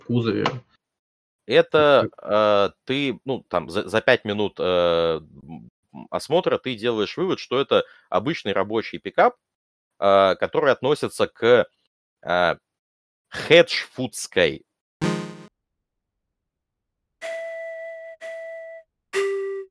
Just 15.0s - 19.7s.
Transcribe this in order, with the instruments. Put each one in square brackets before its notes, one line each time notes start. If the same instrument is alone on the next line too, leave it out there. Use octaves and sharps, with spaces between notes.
[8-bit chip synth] D#3 F3 G#3
[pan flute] E5
E5
G4